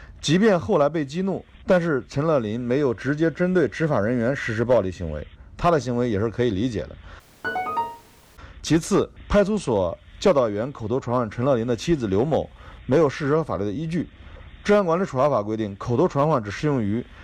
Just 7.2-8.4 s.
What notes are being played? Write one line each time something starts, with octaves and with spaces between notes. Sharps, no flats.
F#6
F#5
D#6
A#5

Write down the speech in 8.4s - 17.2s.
其次，派出所教导员口头传唤陈乐林的妻子刘某，没有事实和法律的依据。治安管理处罚法规定，口头传唤只适用于